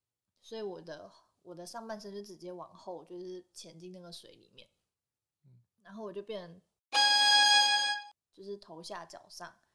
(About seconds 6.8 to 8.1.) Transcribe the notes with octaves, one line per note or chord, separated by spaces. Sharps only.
G#5 G#6